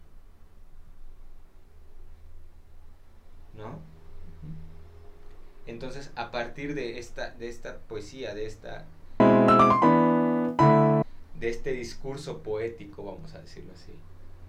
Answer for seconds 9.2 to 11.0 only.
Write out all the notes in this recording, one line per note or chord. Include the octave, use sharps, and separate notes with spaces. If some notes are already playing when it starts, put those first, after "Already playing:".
Already playing: B2 G#3 C4 E4 B5
E6
D6
C6
E3 B3 D4 B5
D3 A3 E4 B5